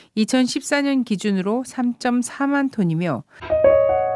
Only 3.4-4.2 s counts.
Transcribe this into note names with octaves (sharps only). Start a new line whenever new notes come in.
D#5
C#5
D#5
F#5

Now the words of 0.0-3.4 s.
2014년 기준으로 3.4만 톤이며